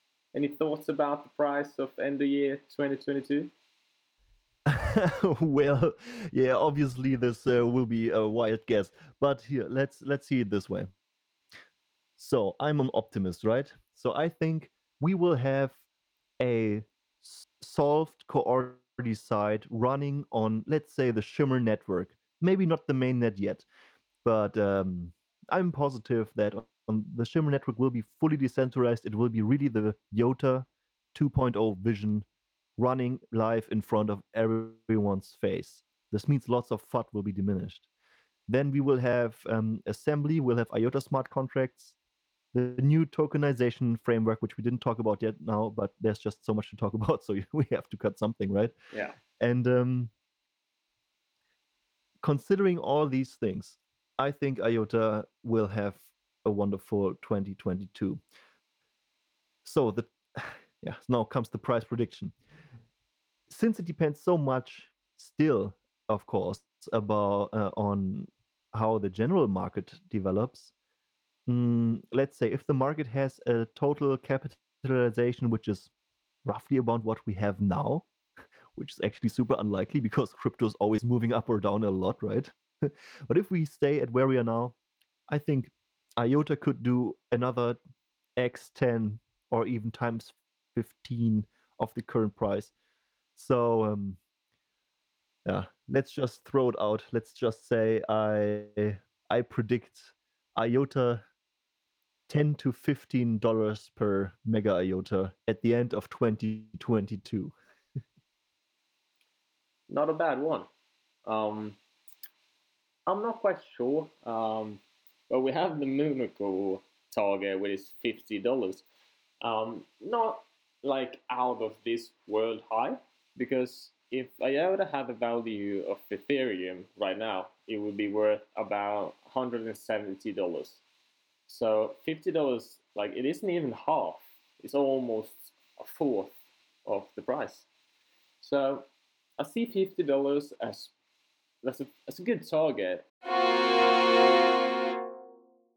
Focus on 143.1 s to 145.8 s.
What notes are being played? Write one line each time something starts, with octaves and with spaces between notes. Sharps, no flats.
A#3 C4 F4 F#4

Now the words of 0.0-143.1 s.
any thoughts about the price of end of year 2022? well, yeah, obviously this uh, will be a wild guess, but here let's let's see it this way. So I'm an optimist, right? So I think we will have a solved Coordicide running on, let's say, the Shimmer network. Maybe not the mainnet yet, but um, I'm positive that on the Shimmer network will be fully decentralized. It will be really the IOTA 2.0 vision running live in front of everyone's face. This means lots of FUD will be diminished. Then we will have um, assembly, we'll have IOTA smart contracts, the new tokenization framework, which we didn't talk about yet now, but there's just so much to talk about, so we have to cut something, right? Yeah. And um, considering all these things, I think IOTA will have a wonderful 2022. So the yeah, now comes the price prediction. Since it depends so much still, of course, about uh, on how the general market develops, mm, let's say if the market has a total capitalization which is roughly about what we have now, which is actually super unlikely because crypto is always moving up or down a lot, right? but if we stay at where we are now, I think IOTA could do another X10 or even times 15 of the current price. So um, yeah, let's just throw it out. Let's just say I I predict IOTA 10 to 15 dollars per mega iota at the end of 2022 not a bad one um, i'm not quite sure um, but we have the Monaco target which is 50 dollars um, not like out of this world high because if I ever had the value of ethereum right now it would be worth about 170 dollars so fifty dollars, like it isn't even half. It's almost a fourth of the price. So I see fifty dollars as that's a that's a good target.